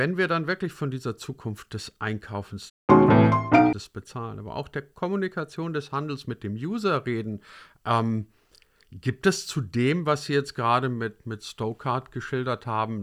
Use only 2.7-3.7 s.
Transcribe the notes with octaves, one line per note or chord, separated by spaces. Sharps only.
D#2 B2 G#3 C#4 F#4 C6
C2 A2 E3
C6
B1 D#4 F5 D7